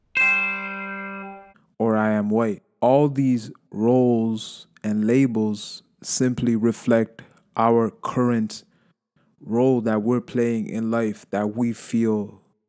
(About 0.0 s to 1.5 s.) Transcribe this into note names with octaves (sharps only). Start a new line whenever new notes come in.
G3 C5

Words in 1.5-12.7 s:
or I am white. All these roles and labels simply reflect our current role that we're playing in life that we feel